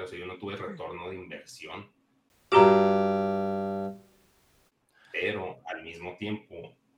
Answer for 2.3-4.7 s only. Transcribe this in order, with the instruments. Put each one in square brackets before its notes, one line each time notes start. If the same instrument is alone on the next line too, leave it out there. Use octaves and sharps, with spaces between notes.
[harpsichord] G2 D6 [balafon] F#4 G4 A#5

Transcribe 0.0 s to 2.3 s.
o sea, yo no tuve retorno de inversión,